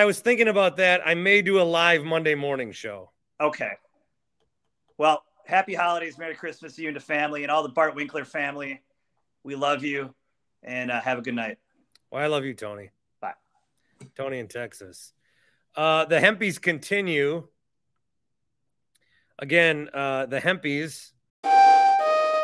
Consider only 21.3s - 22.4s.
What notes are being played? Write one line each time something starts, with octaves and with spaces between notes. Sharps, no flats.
G5
D#5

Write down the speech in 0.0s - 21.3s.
I was thinking about that. I may do a live Monday morning show. okay. Well, happy holidays, Merry Christmas to you and the family, and all the Bart Winkler family. We love you, and uh, have a good night. Well, I love you, Tony. Bye. Tony in Texas. Uh, the Hempies continue. Again, uh, the Hempies,